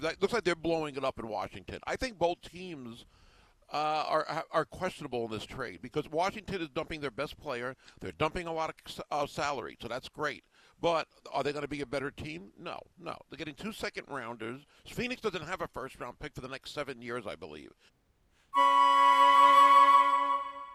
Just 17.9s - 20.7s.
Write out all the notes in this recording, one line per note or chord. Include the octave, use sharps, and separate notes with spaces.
C#4 B5 C#6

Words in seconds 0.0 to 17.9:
That looks like they're blowing it up in Washington. I think both teams uh, are are questionable in this trade because Washington is dumping their best player. They're dumping a lot of uh, salary, so that's great. But are they going to be a better team? No, no. They're getting two second rounders. Phoenix doesn't have a first round pick for the next seven years, I believe,